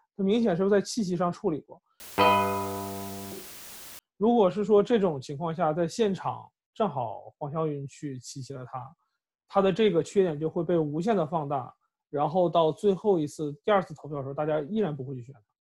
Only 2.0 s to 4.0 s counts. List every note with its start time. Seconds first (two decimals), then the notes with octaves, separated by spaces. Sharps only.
2.18 G2 B4 D#5